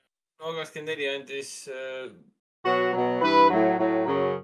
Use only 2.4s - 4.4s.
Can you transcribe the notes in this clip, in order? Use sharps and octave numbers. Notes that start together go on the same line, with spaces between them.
B2 F#3 F#4
B2 F#3
G2 E3 B4
A2 F#3
A2 F#3
F#2 C#3 F#3